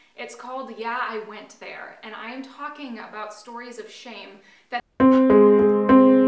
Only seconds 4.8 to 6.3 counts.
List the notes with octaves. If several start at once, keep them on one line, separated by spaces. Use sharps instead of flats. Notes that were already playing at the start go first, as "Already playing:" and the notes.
C4
G#3
G#3
C4